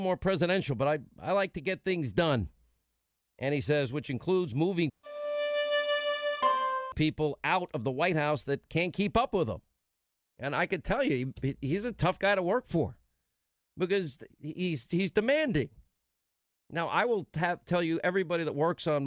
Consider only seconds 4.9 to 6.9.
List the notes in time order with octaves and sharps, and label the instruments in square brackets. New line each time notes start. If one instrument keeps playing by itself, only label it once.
[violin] D5
[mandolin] C5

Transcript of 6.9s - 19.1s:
people out of the White House that can't keep up with him. And I could tell you, he's a tough guy to work for because he's he's demanding. Now, I will have, tell you, everybody that works on